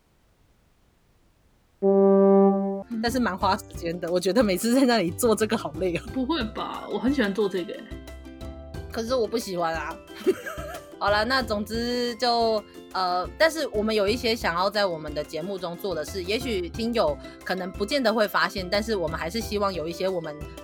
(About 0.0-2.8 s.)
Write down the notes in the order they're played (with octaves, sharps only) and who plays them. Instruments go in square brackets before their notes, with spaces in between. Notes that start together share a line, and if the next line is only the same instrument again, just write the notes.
[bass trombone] G3